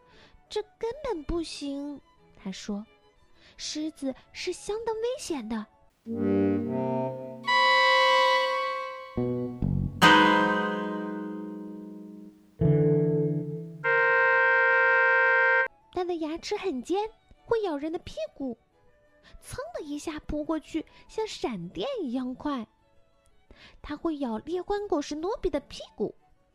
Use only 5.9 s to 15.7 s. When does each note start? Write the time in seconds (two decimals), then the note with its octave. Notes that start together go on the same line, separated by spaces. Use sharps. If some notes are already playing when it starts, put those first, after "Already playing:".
6.08 G2 A#3
6.62 C3
7.48 C5 B5 C#6
9.17 B2
9.62 F#1
10.02 F#3 G#3 D#4 B4 C5
12.61 D3 E3 A4
13.84 A#4 C5